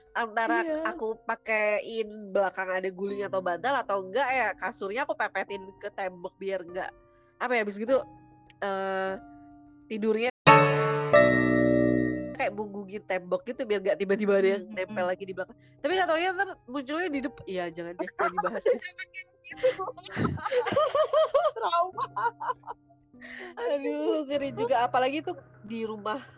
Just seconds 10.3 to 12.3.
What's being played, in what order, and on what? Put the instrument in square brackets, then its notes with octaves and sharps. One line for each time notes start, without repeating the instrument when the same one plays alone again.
[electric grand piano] D3 [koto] A4 C#5 D#5
[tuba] B1 [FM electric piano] D5 A#6 [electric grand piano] E5